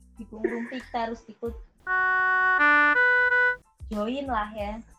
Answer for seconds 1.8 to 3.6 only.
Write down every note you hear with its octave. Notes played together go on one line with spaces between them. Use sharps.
F#4
D4
B4
B4